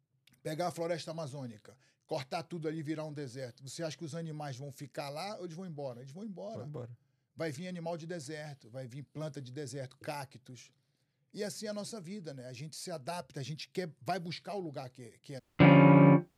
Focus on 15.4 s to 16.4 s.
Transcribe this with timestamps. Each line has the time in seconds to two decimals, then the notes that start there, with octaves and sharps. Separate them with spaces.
15.60 D3 F3 G3 C#4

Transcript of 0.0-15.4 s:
pegar a floresta amazônica, cortar tudo ali e virar um deserto, você acha que os animais vão ficar lá ou eles vão embora? Eles vão embora. Vai embora. Vai vir animal de deserto, vai vir planta de deserto, cactos. E assim é a nossa vida, né? A gente se adapta, a gente quer, vai buscar o lugar que, é, que é